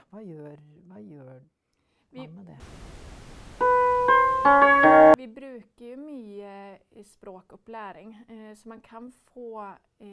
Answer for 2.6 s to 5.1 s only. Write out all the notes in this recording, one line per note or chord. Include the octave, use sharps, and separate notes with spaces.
B4
C5
C#4
C#5
D#3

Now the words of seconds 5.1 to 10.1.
Vi, vi bruker jo mye språkopplæring, eh, så man kan få